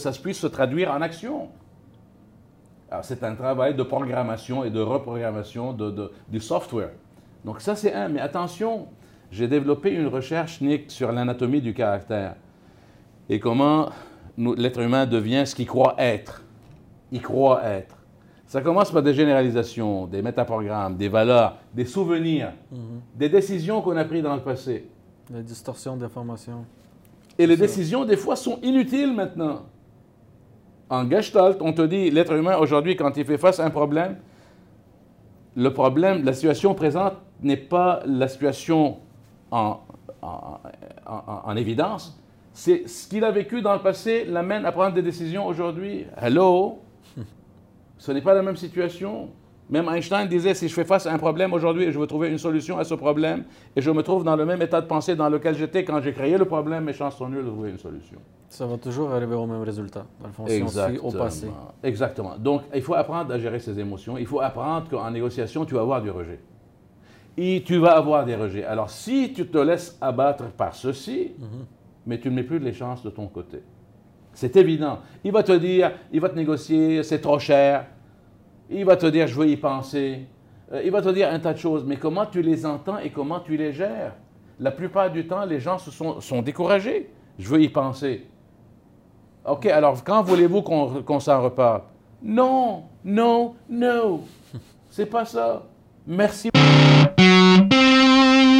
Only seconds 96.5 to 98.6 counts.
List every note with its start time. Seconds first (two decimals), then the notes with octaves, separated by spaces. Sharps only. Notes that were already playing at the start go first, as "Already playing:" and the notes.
96.55 D3 C4
97.18 F#3
97.71 C4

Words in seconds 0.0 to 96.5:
ça puisse se traduire en action. Alors, c'est un travail de programmation et de reprogrammation du software. Donc, ça, c'est un. Mais attention, j'ai développé une recherche, Nick, sur l'anatomie du caractère et comment l'être humain devient ce qu'il croit être. Il croit être. Ça commence par des généralisations, des métaprogrammes, des valeurs, des souvenirs, des décisions qu'on a prises dans le passé. La distorsion d'information. Et les décisions, des fois, sont inutiles maintenant. En Gestalt, on te dit, l'être humain, aujourd'hui, quand il fait face à un problème, le problème, la situation présente n'est pas la situation en, en- en- en évidence. C'est ce qu'il a vécu dans le passé l'amène à prendre des décisions aujourd'hui. Hello? Ce n'est pas la même situation. Même Einstein disait, si je fais face à un problème aujourd'hui et je veux trouver une solution à ce problème, et je me trouve dans le même état de pensée dans lequel j'étais quand j'ai créé le problème, mes chances sont nulles de trouver une solution. Ça va toujours arriver au même résultat. Dans le fond, si on suit au passé. Exactement. Donc, il faut apprendre à gérer ses émotions. Il faut apprendre qu'en négociation, tu vas avoir du rejet. Et tu vas avoir des rejets. Alors, si tu te laisses abattre par ceci, mais tu ne mets plus les chances de ton côté. C'est évident. Il va te dire, il va te négocier, c'est trop cher. Il va te dire, je veux y penser. Euh, il va te dire un tas de choses. Mais comment tu les entends et comment tu les gères? La plupart du temps, les gens se sont, sont découragés. Je veux y penser. OK, alors quand voulez-vous qu'on s'en reparle? Non, non, non. C'est pas ça. Merci